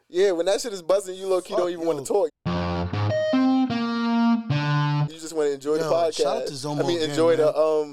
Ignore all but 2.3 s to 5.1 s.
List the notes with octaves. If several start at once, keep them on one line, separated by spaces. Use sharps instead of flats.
F2
G#2
D#5
C4
A#3
D3